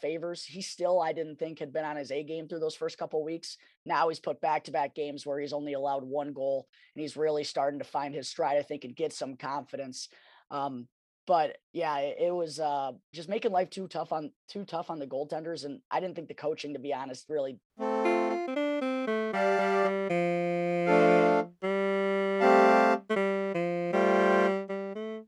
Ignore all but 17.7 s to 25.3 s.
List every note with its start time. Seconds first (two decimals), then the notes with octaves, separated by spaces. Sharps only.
17.79 A3 C4 A4
18.05 F4
18.30 F4
18.47 C4
18.56 D4
18.81 C4
19.07 A3
19.33 G3 G4 D5 F5 A5
19.58 G3
19.84 G3
20.10 F3
20.86 A3 D4 A4 F5
21.63 G3
22.40 A3 C4 G4 F5 A5
23.10 A3
23.16 G3
23.54 F3
23.93 G3 A3 F4 C5 G5
24.69 G3
24.95 A3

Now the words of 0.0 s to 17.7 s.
favors. He still, I didn't think, had been on his A game through those first couple weeks. Now he's put back to back games where he's only allowed one goal and he's really starting to find his stride, I think, and get some confidence. Um, but yeah, it, it was uh, just making life too tough on too tough on the goaltenders. And I didn't think the coaching, to be honest, really